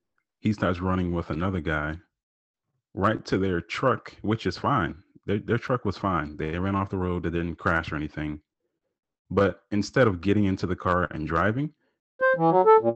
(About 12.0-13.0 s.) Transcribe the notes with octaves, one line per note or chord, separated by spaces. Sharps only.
C5
E3
F#3
A4
A#2